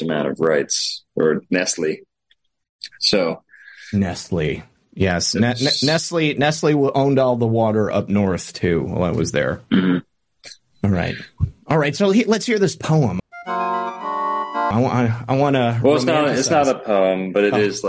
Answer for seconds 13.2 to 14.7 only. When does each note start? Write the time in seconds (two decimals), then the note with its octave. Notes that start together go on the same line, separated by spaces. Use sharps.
13.32 F5
13.46 F#3 A#3 F4 F#5
13.59 G#5
13.73 B5
13.86 D6
14.00 G#3 D4 F#4 B5
14.54 A#3 D4 F4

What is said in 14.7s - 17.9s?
I want. I, want to. Well, it's not. It's not a poem, but it is Oh.